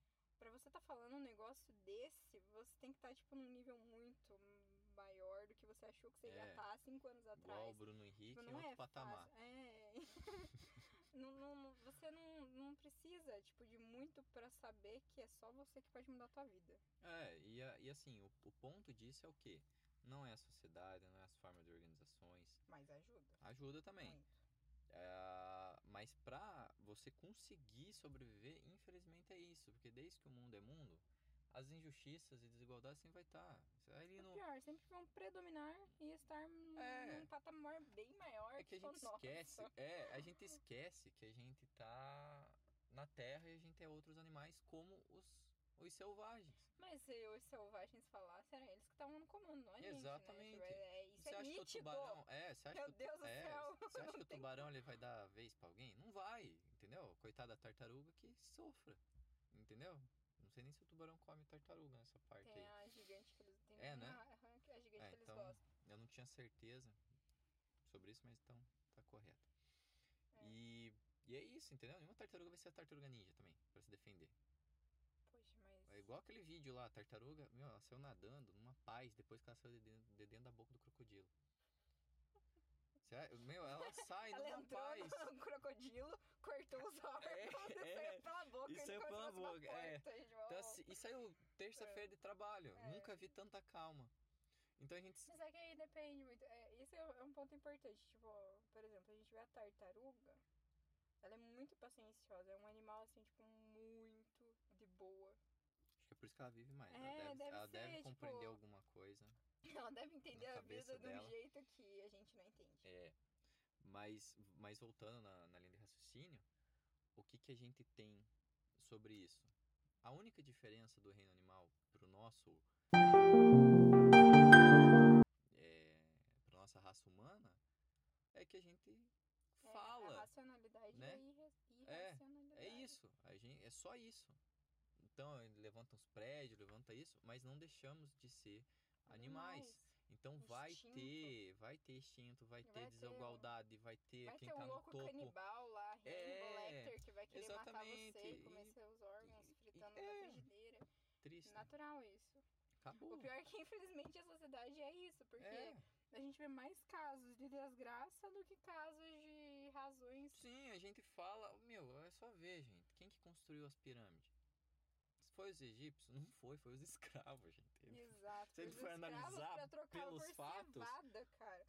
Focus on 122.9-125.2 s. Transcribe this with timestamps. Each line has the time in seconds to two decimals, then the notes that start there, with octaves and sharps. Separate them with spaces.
122.93 F3 G5
123.14 G4
123.33 A#3
123.52 C3
123.73 F3
123.93 G4
124.13 A#3 G5
124.33 D3 G5
124.52 F4 G6
124.72 D3
124.93 A#3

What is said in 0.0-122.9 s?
Pra você tá falando um negócio desse, você tem que estar, tipo, num nível muito maior do que você achou que você ia É. estar há cinco anos igual o atrás. Bruno Henrique Tipo, em não outro é patamar. fácil. É. não, não- não- você não, não precisa, tipo, de muito pra saber que é só você que pode mudar a tua vida. É, e, e assim, o, o ponto disso é o quê? Não é a sociedade, não é as formas de organizações. Mas ajuda. Ajuda também. Muito. É, mas pra você conseguir sobreviver, infelizmente é isso. Porque desde que o mundo é mundo, as injustiças e desigualdades sempre vai estar. Ali É pior, sempre vão predominar e estar num, É. num patamar bem maior É que a tipo, gente nossa. esquece. É, a gente esquece que a gente tá na Terra e a gente é outros animais como os, os selvagens. Mas se os selvagens falassem, eram eles que estavam no comando, não a gente, né? Exatamente. Tipo, é, é- isso você é acha nítido. que o tubarão. É, você acha Meu que Deus do é, céu, Você acha que o tubarão ele vai dar vez pra alguém? Não vai, entendeu? Coitada da tartaruga que sofra. Entendeu? Não sei nem se o tubarão come tartaruga nessa parte Tem aí. a gigante que eles tem É, né? é a gigante É, que eles então- gostam. Eu não tinha certeza sobre isso, mas então tá correto. É. E, e é isso, entendeu? Nenhuma tartaruga vai ser a tartaruga ninja também, pra se defender. Poxa, mas. É igual aquele vídeo lá, a tartaruga, meu, ela saiu nadando numa paz depois que ela saiu de dentro, de dentro da boca do crocodilo. Sério? Meu, ela sai Ela numa entrou paz. no crocodilo, cortou os órgãos É, e é. saiu pela boca. E saiu pela boca, é. Então, assim, e saiu terça-feira de trabalho. É. Nunca vi tanta calma. Então a gente. Mas é que aí depende muito. É, esse é é um ponto importante. Tipo, por exemplo, a gente vê a tartaruga. Ela é muito pacienciosa. É um animal, assim, tipo, muito de boa. Acho que é por isso que ela vive mais. É, ela deve, deve ela ser, deve tipo, compreender alguma coisa. Ela deve entender a vida de um dela. jeito que a gente não entende. É. Mas, mas voltando na, na linha de raciocínio, o que, que a gente tem sobre isso? A única diferença do reino animal pro nosso,